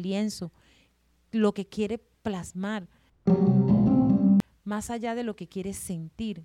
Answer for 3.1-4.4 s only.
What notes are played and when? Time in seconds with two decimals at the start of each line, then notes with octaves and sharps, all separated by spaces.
3.27 F#3 G3
3.47 C3
3.68 E1 C#2 A#2 G#3
3.86 A1 C4 C#4
4.09 G3